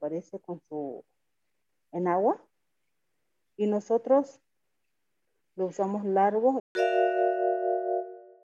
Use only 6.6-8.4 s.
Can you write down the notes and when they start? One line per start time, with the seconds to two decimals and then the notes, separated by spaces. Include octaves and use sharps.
6.75 F#4 A#4 D5 E5 F5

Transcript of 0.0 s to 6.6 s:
parece con su en agua. Y nosotros lo usamos largo,